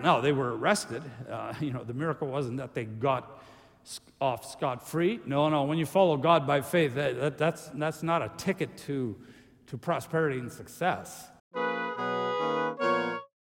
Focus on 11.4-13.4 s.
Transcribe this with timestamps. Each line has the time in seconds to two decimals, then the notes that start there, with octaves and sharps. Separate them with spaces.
11.54 F3 A#3 C#4 G#4 B4
11.96 B2 F#3 B3 G#4 B4
12.38 D#3 A#3 C#4
12.79 A#2 F3 B3 A#4 C#5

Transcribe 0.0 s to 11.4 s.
Now, they were arrested. Uh, you know, the miracle wasn't that they got off scot free. No, no, when you follow God by faith, that, that, that's, that's not a ticket to, to prosperity and success.